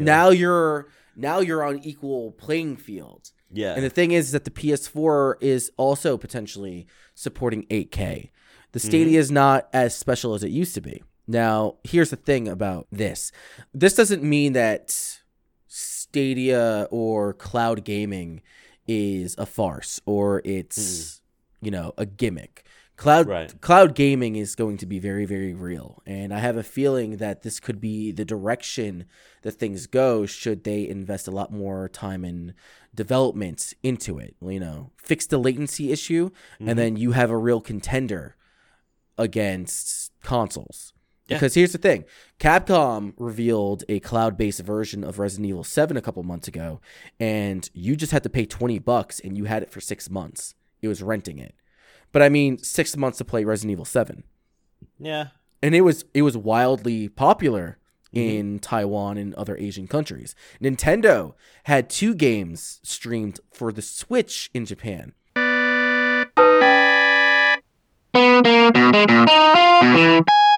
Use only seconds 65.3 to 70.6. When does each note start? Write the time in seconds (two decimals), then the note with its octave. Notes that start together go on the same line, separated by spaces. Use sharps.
65.36 B3 D5
66.37 D#4 B4 A5 D#6
66.61 C#4 D5 G#5 B5
68.15 B3
68.45 A#3
68.75 B2
68.93 G#3
69.09 A#2
69.27 D#4
69.55 F4
69.81 B2
69.94 E3
70.28 G#5